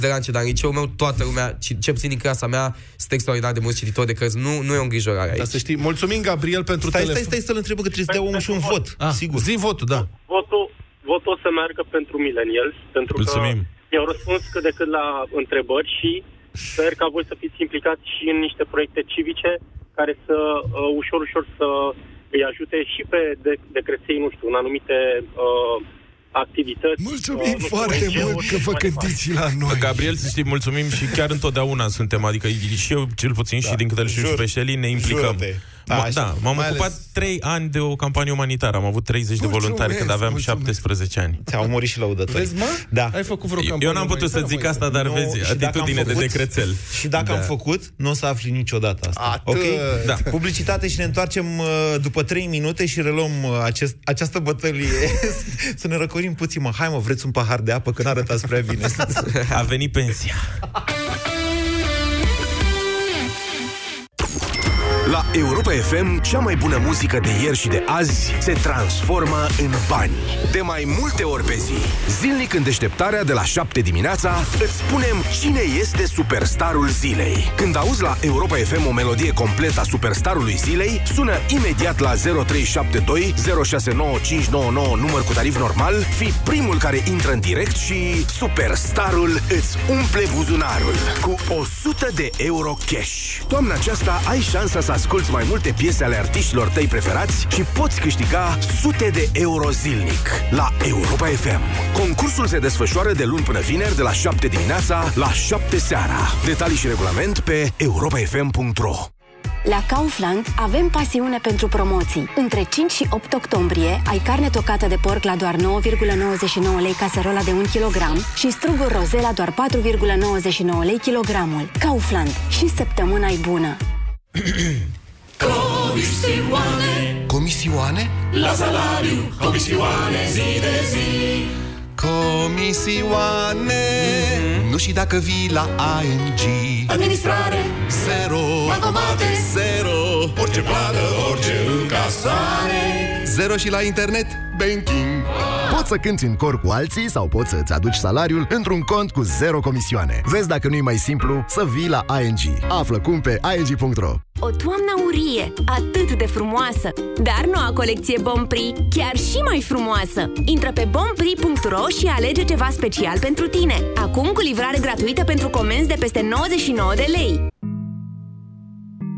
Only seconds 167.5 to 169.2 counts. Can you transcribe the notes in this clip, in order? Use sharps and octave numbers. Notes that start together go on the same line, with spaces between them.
A2 E3 G#3
D#3 G3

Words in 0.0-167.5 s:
de lance, dar în liceul meu toată lumea, ci- cel puțin din clasa mea, sunt extraordinar de mulți cititori de cărți. Nu, nu e o îngrijorare aici. Dar să știi, mulțumim, Gabriel, pentru stai, telefon. stai, stai să-l întreb că trebuie să dea omul și un vot. Ah, sigur. Zi votul, da. Votul, votul o să meargă pentru millennials, pentru Mulțumim. că mi-au răspuns cât de cât la întrebări și sper ca voi să fiți implicați și în niște proiecte civice care să uh, ușor, ușor să îi ajute și pe de, decreței, nu știu, în anumite uh, activități. Mulțumim uh, nu știu, foarte ONG-uri mult că și vă mai departe. gândiți la noi. Gabriel, să știi, mulțumim și chiar întotdeauna suntem, adică și eu cel puțin și din câte îl știu și pe Șeli, ne implicăm. jură-te. Da, Așa. da, m-am Mai ocupat ales- 3 ani de o campanie umanitară. Am avut 30 de Mulțumesc, voluntari când aveam mulțumesc. 17 ani. Ți-au murit și lăudători. Vezi, mă? Da. Ai făcut vreo Eu campanie n-am putut să umanitară, zic măi, asta, dar Nu, vezi, și dacă am atitudine de făcut- decrețel. Și dacă Da. am făcut, nu o să afli niciodată asta. Atât. Ok? Da. Publicitate și ne întoarcem uh, după 3 minute și reluăm uh, acest, această bătălie. să ne răcorim puțin, mă. Hai mă, vreți un pahar de apă, că n-arătați prea bine. A venit pensia. La Europa FM, cea mai bună muzică de ieri și de azi se transformă în bani. De mai multe ori pe zi. Zilnic în deșteptarea de la 7 dimineața, îți spunem cine este superstarul zilei. Când auzi la Europa FM o melodie completă a superstarului zilei, sună imediat la 0372 069599 număr cu tarif normal, fi primul care intră în direct și superstarul îți umple buzunarul cu 100 de euro cash. Toamna aceasta ai șansa să asculti mai multe piese ale artiștilor tăi preferați și poți câștiga sute de euro zilnic la Europa FM. Concursul se desfășoară de luni până vineri de la 7 dimineața la 7 seara. Detalii și regulament pe europafm.ro La Kaufland avem pasiune pentru promoții. Între 5 și 8 octombrie ai carne tocată de porc la doar 9,99 lei caserola de 1 kg și struguri roze la doar 4,99 lei kilogramul. Kaufland. Și săptămâna e bună! Comisioane. Comisioane? La salariu, comisioane zi de zi. Comisioane. Nu și dacă vii la ING Administrare, Zero. Bancomate, Zero orice plată, orice încasare. Zero și la internet banking Poți să cânti în cor cu alții sau poți să-ți aduci salariul într-un cont cu zero comisioane. Vezi dacă nu-i mai simplu să vii la ING. Află cum pe ing.ro O toamnă aurie, atât de frumoasă Dar noua colecție Bompri, chiar și mai frumoasă Intră pe bompri.ro și alege ceva special pentru tine Acum cu livrare gratuită pentru comenzi de peste 99 de lei